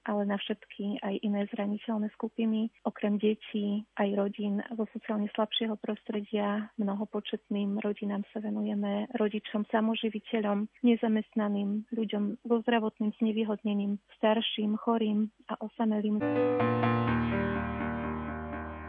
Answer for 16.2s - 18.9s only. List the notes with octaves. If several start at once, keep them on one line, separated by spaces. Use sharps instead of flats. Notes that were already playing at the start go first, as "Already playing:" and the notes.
Already playing: A#2 B3 D4
B3
A#2
A#2
D#2
G3
D#2
D#2
D#2
D#2
D#2